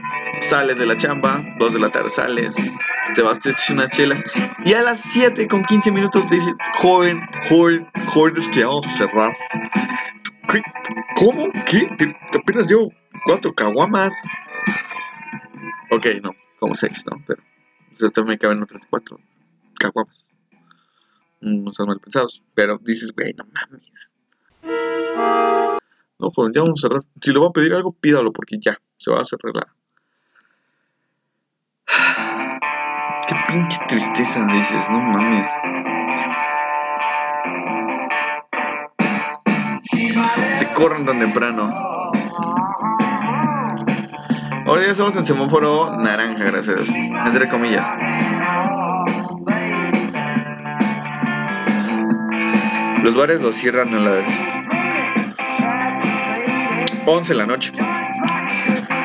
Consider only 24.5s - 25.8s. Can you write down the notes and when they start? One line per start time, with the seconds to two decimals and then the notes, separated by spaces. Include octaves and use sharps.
24.65 E4 A#4
25.16 A#3 G4 G#4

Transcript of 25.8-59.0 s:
No, joven, ya vamos a cerrar. Si le va a pedir algo, pídalo porque ya se va a arreglar. Qué pinche tristeza dices, no mames. Te corren tan temprano. Hoy ya estamos en semáforo naranja, gracias. Entre comillas. Los bares los cierran a las 11 de la noche.